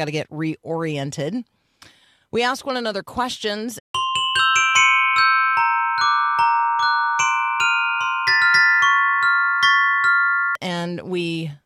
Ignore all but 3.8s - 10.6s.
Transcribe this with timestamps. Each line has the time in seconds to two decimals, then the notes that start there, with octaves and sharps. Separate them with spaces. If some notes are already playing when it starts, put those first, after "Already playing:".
3.94 C6 F7 G7
4.15 E7 F#7
4.35 E6 G6 F7 G7
4.56 D7 E7
4.75 C6 C#7 D#7
5.16 E6 G6
5.57 A#5
5.98 D6 F#6
6.39 A#5
6.79 D6 F#6
7.19 C6 D7 E7
7.60 F6 D#7 F7
8.01 C6
8.27 A6 B6
8.42 F6
8.54 A6 B6
8.82 C#6
9.23 F6
9.63 C#6 A6 B6
10.04 F6